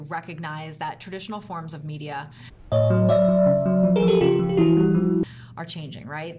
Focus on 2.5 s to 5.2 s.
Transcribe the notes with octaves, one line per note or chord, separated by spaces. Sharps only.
A2 C#5 D#5
F#3
F#3 D5 E5
F#3
C#3
F#3
F3
G#4 A#4
F3
G4 A4
C#3 F4 G4
F3
G4
E3 E4 F#4
G3
F3